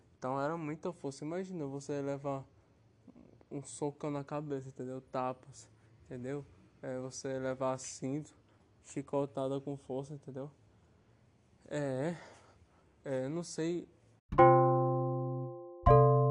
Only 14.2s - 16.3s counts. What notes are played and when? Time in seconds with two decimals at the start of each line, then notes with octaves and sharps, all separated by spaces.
14.32 D3
14.38 C3 F4 C5 G5 C6
15.86 C3 A4 D5 F5 C6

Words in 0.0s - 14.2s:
Então era muita força. Imagina você levar um socão na cabeça, entendeu? Tapas, entendeu? É, você levar cinto, chicotada com força, entendeu? É, é não sei,